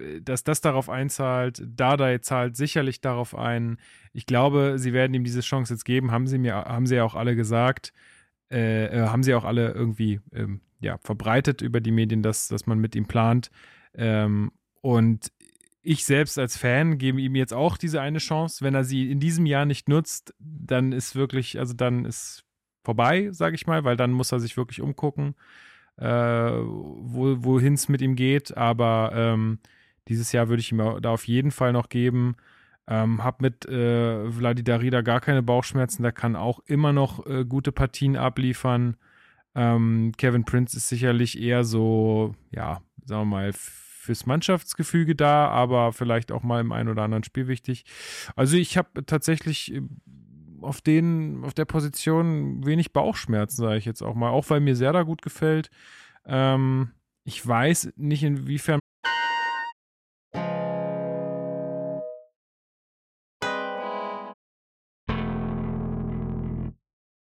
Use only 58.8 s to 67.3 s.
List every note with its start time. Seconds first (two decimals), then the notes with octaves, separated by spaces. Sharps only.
59.05 A#5 C6 F#6 G6
60.34 C#3 F3 G#3 B4 D#5
63.42 G3 C4 G#4 B4 C5 D#5
63.77 G#3 B3 E4
65.08 E1 A3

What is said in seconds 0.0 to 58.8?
dass das darauf einzahlt. Dardai zahlt sicherlich darauf ein. Ich glaube, sie werden ihm diese Chance jetzt geben, haben sie mir, haben sie ja auch alle gesagt, äh, äh, haben sie auch alle irgendwie ähm, ja, verbreitet über die Medien, dass, dass man mit ihm plant. Ähm, und ich selbst als Fan gebe ihm jetzt auch diese eine Chance. Wenn er sie in diesem Jahr nicht nutzt, dann ist wirklich, also dann ist vorbei, sage ich mal, weil dann muss er sich wirklich umgucken, äh, wo, wohin es mit ihm geht. Aber ähm, dieses Jahr würde ich ihm da auf jeden Fall noch geben. Ähm, hab mit äh, Vladi Darida gar keine Bauchschmerzen, der kann auch immer noch äh, gute Partien abliefern. Ähm, Kevin Prince ist sicherlich eher so, ja, sagen wir mal, fürs Mannschaftsgefüge da, aber vielleicht auch mal im einen oder anderen Spiel wichtig. Also ich habe tatsächlich äh, auf den, auf der Position wenig Bauchschmerzen, sage ich jetzt auch mal, auch weil mir Serda gut gefällt. Ähm, ich weiß nicht, inwiefern